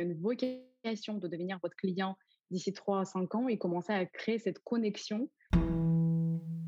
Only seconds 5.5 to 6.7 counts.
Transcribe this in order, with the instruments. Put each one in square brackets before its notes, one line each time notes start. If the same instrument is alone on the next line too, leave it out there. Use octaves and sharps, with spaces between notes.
[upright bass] E3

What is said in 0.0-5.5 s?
une vocation de devenir votre client d'ici 3 à 5 ans et commencer à créer cette connexion